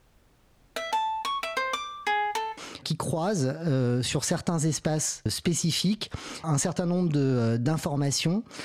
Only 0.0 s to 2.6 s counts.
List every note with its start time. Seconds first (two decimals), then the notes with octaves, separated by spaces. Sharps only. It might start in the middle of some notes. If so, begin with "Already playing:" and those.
0.76 E5
0.93 A5
1.25 C#6
1.43 E5
1.57 C5
1.73 D6
2.07 G#4
2.35 A4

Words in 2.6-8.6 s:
qui croise sur certains espaces spécifiques un certain nombre d'informations